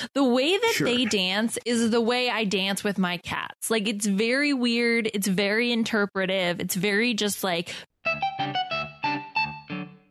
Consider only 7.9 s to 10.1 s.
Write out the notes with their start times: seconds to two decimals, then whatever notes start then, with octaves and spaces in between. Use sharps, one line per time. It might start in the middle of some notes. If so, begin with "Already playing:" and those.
8.06 D2 E5
8.22 G5
8.39 C#3 G3 D4 G5
8.55 F#5
8.71 D2 E5
9.04 C#3 G3 D4 A5
9.36 D2 A5
9.70 D3 F#3